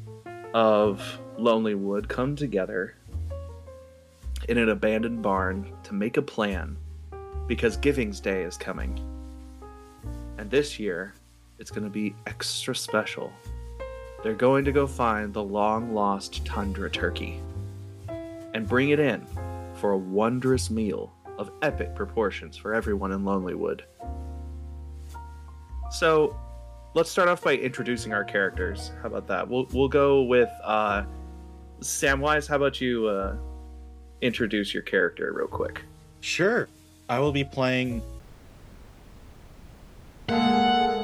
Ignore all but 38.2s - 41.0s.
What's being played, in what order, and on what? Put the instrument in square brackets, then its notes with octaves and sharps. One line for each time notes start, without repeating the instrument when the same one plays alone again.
[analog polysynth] G#3 A4 [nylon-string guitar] A#3 [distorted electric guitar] F#5